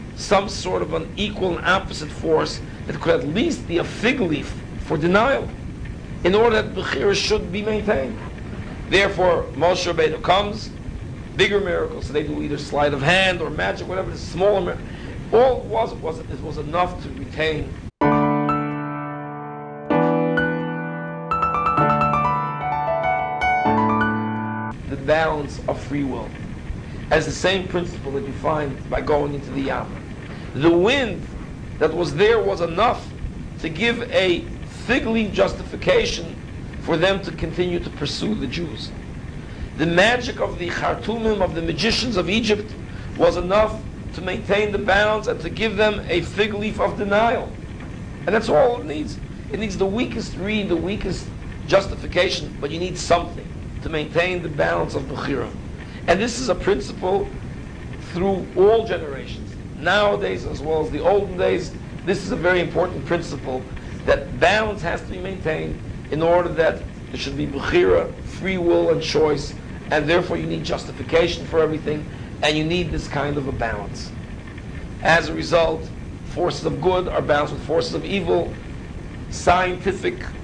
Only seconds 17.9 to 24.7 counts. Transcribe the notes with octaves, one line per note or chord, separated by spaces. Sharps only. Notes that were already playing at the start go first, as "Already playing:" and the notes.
D3 A3 D4 B5
D6
B5
E6
E3 B3 D4
F#6
E6
E6
D6
E6
D3 A3 D4 E6
E6
E6
D6
B5
F#5
A5
E5
F#5
F#5
F#5
A2 A3 D4 A5
B5
D6
F#6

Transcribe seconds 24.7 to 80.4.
the balance of free will. As the same principle that you find by going into the Yam. The wind that was there was enough to give a fig leaf justification for them to continue to pursue the Jews. The magic of the Khartoumim, of the magicians of Egypt, was enough to maintain the balance and to give them a fig leaf of denial. And that's all it needs. It needs the weakest reed, the weakest justification, but you need something to maintain the balance of Bechira. And this is a principle through all generations. Nowadays, as well as the olden days, this is a very important principle that balance has to be maintained in order that there should be bechira, free will and choice, and therefore you need justification for everything, and you need this kind of a balance. As a result, forces of good are balanced with forces of evil, scientific